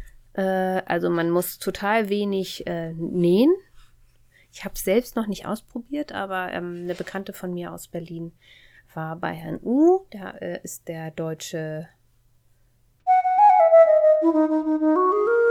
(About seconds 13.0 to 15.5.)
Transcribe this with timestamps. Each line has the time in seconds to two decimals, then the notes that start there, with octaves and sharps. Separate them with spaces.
13.07 F#5
13.24 F#5
13.38 G#5
13.49 F#5
13.60 E5
13.71 E5
13.86 D#5
14.02 D#5
14.22 E4
14.33 D#4
14.49 D#4
14.65 D#4
14.80 D#4
14.96 F#4
15.12 G#4
15.27 A#4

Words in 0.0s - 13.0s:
Äh, also man muss total wenig äh, nähen. Ich habe es selbst noch nicht ausprobiert, aber ähm, eine Bekannte von mir aus Berlin war bei Herrn U. Der äh, ist der deutsche,